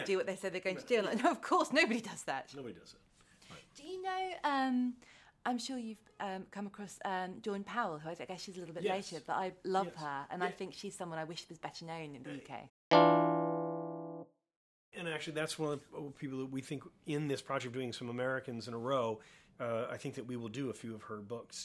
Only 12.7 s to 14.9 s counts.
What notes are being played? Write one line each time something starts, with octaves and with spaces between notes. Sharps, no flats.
E3 D4 F4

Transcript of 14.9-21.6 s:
And actually, that's one of the people that we think in this project, doing some Americans in a row. Uh, I think that we will do a few of her books.